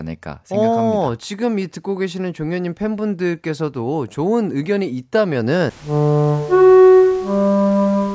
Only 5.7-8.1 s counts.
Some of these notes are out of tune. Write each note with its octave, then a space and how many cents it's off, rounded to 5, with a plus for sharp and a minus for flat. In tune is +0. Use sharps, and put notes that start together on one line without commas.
D3 +20
F#4 +10
G3 +25